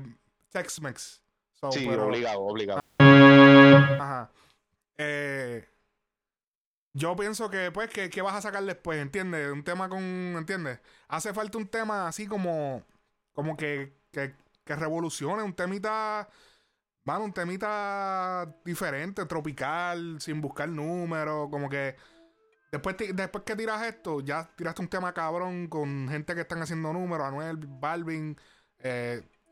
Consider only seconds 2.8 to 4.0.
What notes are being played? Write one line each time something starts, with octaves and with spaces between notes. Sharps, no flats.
C#3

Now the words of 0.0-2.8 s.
Tex-Mex. Sí, pero, obligado, obligado.